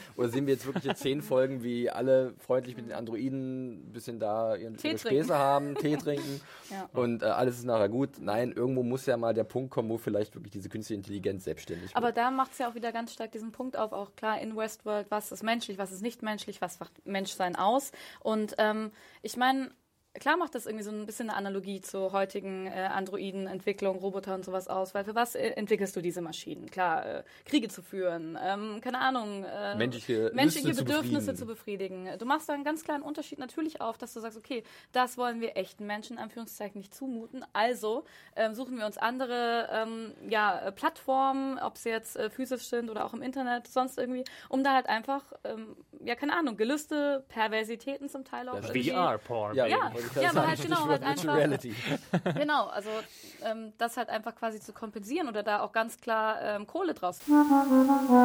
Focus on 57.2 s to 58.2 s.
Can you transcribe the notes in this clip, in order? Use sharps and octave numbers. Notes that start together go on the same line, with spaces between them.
D4
C#4
C4
C#4
B3